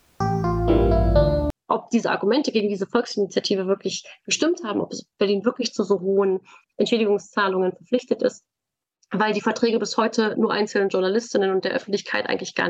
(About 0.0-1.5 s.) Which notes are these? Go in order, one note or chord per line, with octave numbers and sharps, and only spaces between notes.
A1 G4
F4
G2 E3 G3 A#3 E4
E4
D2 D4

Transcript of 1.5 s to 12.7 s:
ob diese Argumente gegen diese Volksinitiative wirklich gestimmt haben, ob Berlin wirklich zu so hohen Entschädigungszahlungen verpflichtet ist, weil die Verträge bis heute nur einzelnen Journalistinnen und der Öffentlichkeit eigentlich gar